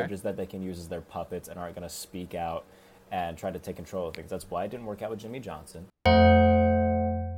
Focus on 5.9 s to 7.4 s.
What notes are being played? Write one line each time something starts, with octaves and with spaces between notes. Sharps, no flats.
F2 A3 C5 F#5